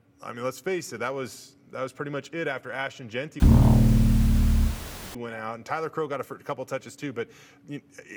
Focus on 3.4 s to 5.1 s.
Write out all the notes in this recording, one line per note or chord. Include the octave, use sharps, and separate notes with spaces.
D1 C3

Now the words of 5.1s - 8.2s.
went out, and Tyler Crowe got a, a couple touches too. But it,